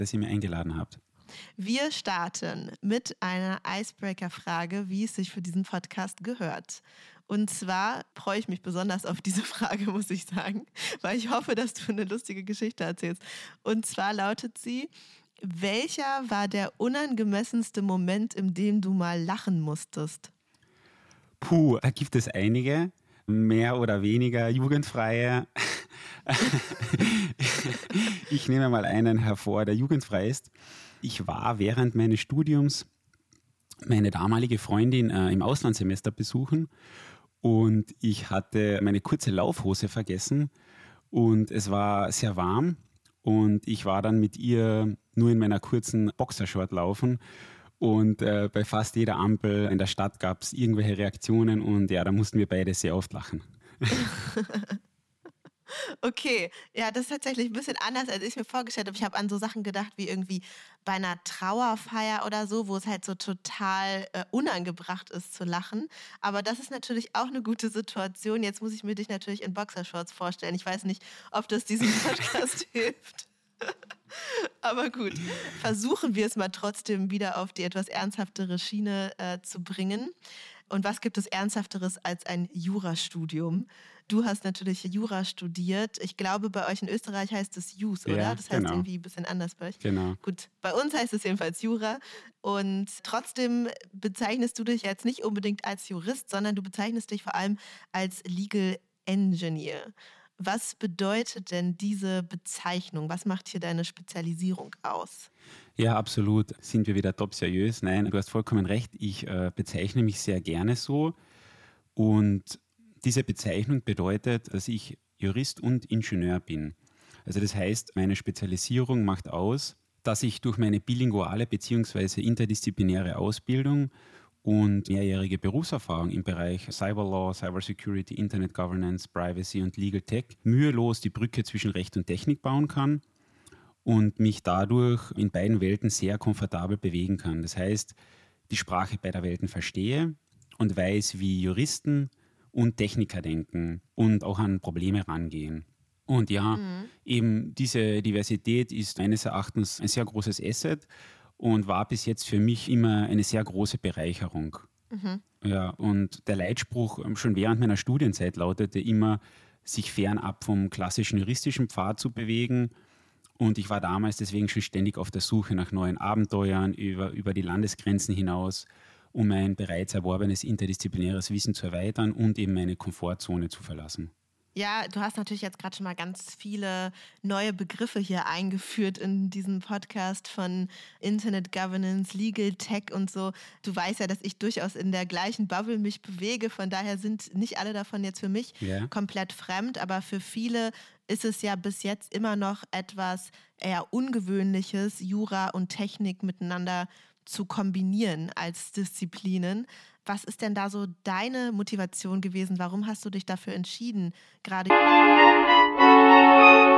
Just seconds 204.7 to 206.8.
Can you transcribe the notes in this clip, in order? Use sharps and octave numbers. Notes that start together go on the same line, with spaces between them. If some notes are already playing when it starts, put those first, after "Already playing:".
Already playing: D4 F4 G#4
A5
A#5
B5
C#4 F#4 A4 B5
A#5
D#6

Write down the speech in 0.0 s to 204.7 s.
dass ihr mir eingeladen habt. Wir starten mit einer Icebreaker-Frage, wie es sich für diesen Podcast gehört. Und zwar freue ich mich besonders auf diese Frage, muss ich sagen, weil ich hoffe, dass du eine lustige Geschichte erzählst. Und zwar lautet sie, welcher war der unangemessenste Moment, in dem du mal lachen musstest? Puh, da gibt es einige mehr oder weniger jugendfreie. ich nehme mal einen hervor, der jugendfrei ist. Ich war während meines Studiums meine damalige Freundin äh, im Auslandssemester besuchen und ich hatte meine kurze Laufhose vergessen und es war sehr warm und ich war dann mit ihr nur in meiner kurzen Boxershort laufen und äh, bei fast jeder Ampel in der Stadt gab es irgendwelche Reaktionen und ja, da mussten wir beide sehr oft lachen. Okay, ja, das ist tatsächlich ein bisschen anders, als ich mir vorgestellt habe. Ich habe an so Sachen gedacht, wie irgendwie bei einer Trauerfeier oder so, wo es halt so total äh, unangebracht ist zu lachen. Aber das ist natürlich auch eine gute Situation. Jetzt muss ich mir dich natürlich in Boxershorts vorstellen. Ich weiß nicht, ob das diesem Podcast hilft. Aber gut, versuchen wir es mal trotzdem wieder auf die etwas ernsthaftere Schiene äh, zu bringen. Und was gibt es Ernsthafteres als ein Jurastudium? Du hast natürlich Jura studiert. Ich glaube, bei euch in Österreich heißt es Jus, oder? Ja, das heißt genau. irgendwie ein bisschen anders bei euch. Genau. Gut, bei uns heißt es jedenfalls Jura. Und trotzdem bezeichnest du dich jetzt nicht unbedingt als Jurist, sondern du bezeichnest dich vor allem als Legal Engineer. Was bedeutet denn diese Bezeichnung? Was macht hier deine Spezialisierung aus? Ja, absolut. Sind wir wieder top seriös? Nein, du hast vollkommen recht. Ich äh, bezeichne mich sehr gerne so. Und diese Bezeichnung bedeutet, dass ich Jurist und Ingenieur bin. Also das heißt, meine Spezialisierung macht aus, dass ich durch meine bilinguale bzw. interdisziplinäre Ausbildung und mehrjährige Berufserfahrung im Bereich Cyberlaw, Cybersecurity, Internet Governance, Privacy und Legal Tech mühelos die Brücke zwischen Recht und Technik bauen kann und mich dadurch in beiden Welten sehr komfortabel bewegen kann. Das heißt, die Sprache beider Welten verstehe und weiß, wie Juristen und Techniker denken und auch an Probleme rangehen. Und ja, mhm. eben diese Diversität ist meines Erachtens ein sehr großes Asset und war bis jetzt für mich immer eine sehr große Bereicherung. Mhm. Ja, und der Leitspruch ähm, schon während meiner Studienzeit lautete immer, sich fernab vom klassischen juristischen Pfad zu bewegen. Und ich war damals deswegen schon ständig auf der Suche nach neuen Abenteuern über, über die Landesgrenzen hinaus, um mein bereits erworbenes interdisziplinäres Wissen zu erweitern und eben meine Komfortzone zu verlassen. Ja, du hast natürlich jetzt gerade schon mal ganz viele neue Begriffe hier eingeführt in diesem Podcast von Internet Governance, Legal Tech und so. Du weißt ja, dass ich durchaus in der gleichen Bubble mich bewege. Von daher sind nicht alle davon jetzt für mich yeah. komplett fremd, aber für viele ist es ja bis jetzt immer noch etwas eher Ungewöhnliches, Jura und Technik miteinander zu kombinieren als Disziplinen. Was ist denn da so deine Motivation gewesen? Warum hast du dich dafür entschieden, gerade